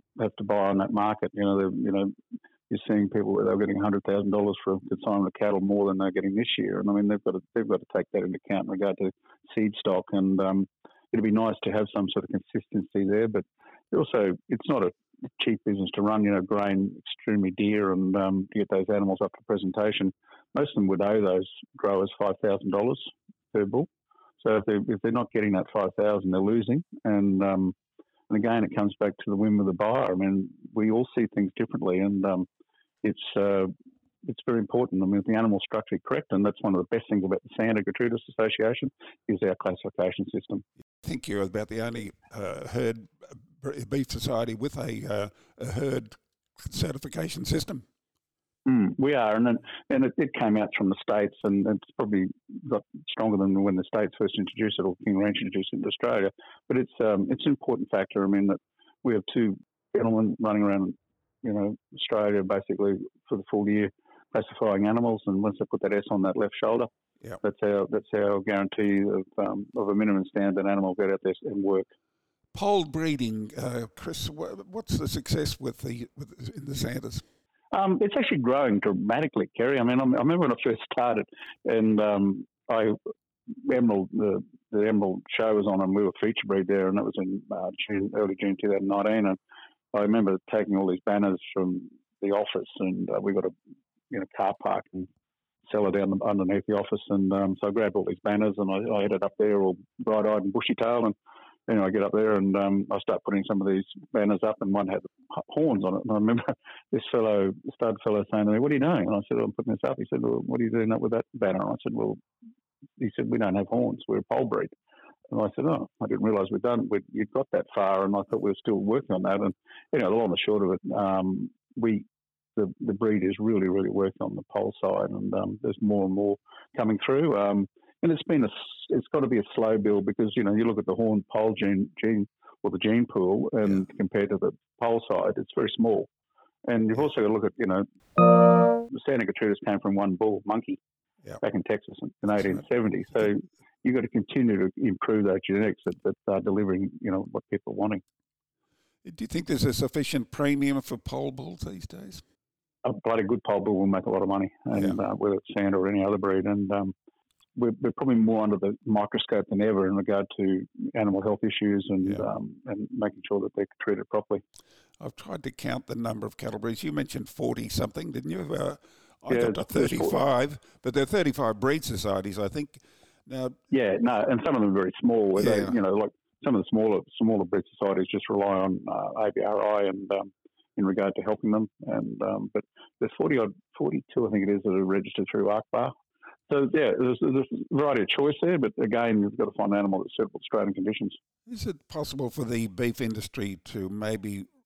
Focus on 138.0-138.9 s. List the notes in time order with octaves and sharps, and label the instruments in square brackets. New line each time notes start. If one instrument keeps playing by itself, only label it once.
[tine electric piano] F3 D#6 [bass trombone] A#3 [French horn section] D5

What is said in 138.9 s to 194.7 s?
Santa Gertrudis came from one bull monkey yeah. back in Texas in, in 1870. So you've got to continue to improve those genetics that, that are delivering you know what people are wanting. Do you think there's a sufficient premium for poll bulls these days? A bloody good poll bull will make a lot of money, and yeah. uh, whether it's Santa or any other breed. And um, we're, we're, probably more under the microscope than ever in regard to animal health issues and yeah. um, and making sure that they're treated properly. I've tried to count the number of cattle breeds. You mentioned forty something, didn't you? Uh, I yeah, got to thirty-five, but there are thirty-five breed societies, I think. Now, yeah, no, and some of them are very small. Where yeah. they, you know, like some of the smaller smaller breed societies just rely on uh, ABRI and um, in regard to helping them. And um, but there's forty odd, forty-two, I think it is, that are registered through ARCBA. So yeah, there's, there's a variety of choice there, but again, you've got to find an animal that's suitable to Australian conditions. Is it possible for the beef industry to maybe